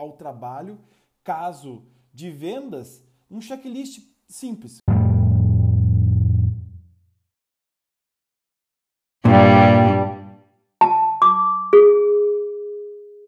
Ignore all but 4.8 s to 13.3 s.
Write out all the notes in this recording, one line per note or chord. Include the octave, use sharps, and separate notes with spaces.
F2 A2 G3
G2 A#2 G3
A5
D6
G#4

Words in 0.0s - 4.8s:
ao trabalho. Caso de vendas, um checklist simples.